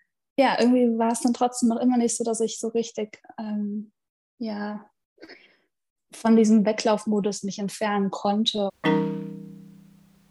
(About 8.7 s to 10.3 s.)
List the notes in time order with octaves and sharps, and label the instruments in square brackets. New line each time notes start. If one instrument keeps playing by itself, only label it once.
[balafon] E3 G3 C#4 D#4 A#4 A#5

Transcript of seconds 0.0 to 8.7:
ja, irgendwie war es dann trotzdem noch immer nicht so, dass ich so richtig, ähm, ja, von diesem Weglaufmodus mich entfernen konnte.